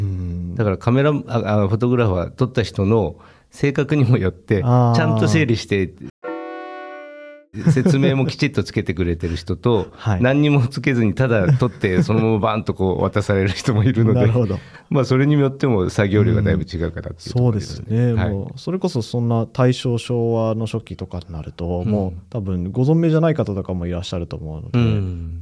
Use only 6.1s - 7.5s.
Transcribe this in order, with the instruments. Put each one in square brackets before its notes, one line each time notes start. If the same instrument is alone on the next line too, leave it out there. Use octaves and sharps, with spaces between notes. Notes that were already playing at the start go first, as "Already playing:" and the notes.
[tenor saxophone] D4 [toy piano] E4 B4 [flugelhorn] F#4